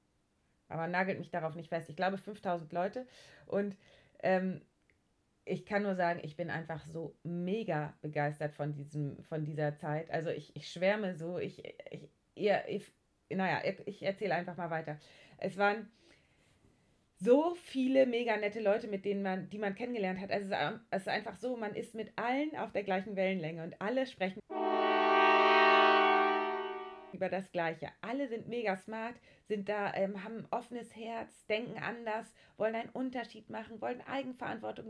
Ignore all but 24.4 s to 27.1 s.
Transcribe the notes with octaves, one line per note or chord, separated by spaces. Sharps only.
A3 D#4 F#4 G4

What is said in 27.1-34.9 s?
über das Gleiche. Alle sind mega smart, sind da, ähm, haben ein offenes Herz, denken anders, wollen einen Unterschied machen, wollen Eigenverantwortung